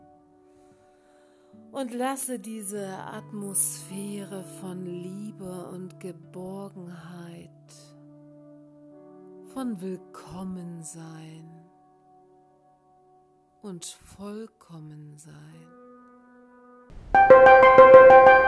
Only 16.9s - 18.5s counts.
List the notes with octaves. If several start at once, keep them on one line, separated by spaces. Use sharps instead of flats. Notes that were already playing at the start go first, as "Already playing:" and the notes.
G5
C5
G5
C6
C5
C5
G5
G5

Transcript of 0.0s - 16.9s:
Und lasse diese Atmosphäre von Liebe und Geborgenheit, von Willkommensein und Vollkommensein